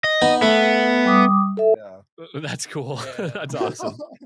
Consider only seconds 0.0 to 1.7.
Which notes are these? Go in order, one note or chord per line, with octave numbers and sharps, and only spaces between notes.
D#5
B3 D#4
A3 B3
G3 D6 D#6
A4 E5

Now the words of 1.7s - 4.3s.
Yeah, That's cool. Yeah. That's awesome.